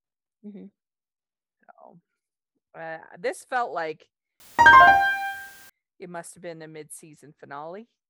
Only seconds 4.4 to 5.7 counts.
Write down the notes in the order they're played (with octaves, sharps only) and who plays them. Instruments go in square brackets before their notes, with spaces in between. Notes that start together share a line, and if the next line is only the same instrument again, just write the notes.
[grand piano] A#5
G6
C6
F5
G5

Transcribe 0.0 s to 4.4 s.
Mhm. So uh, this felt like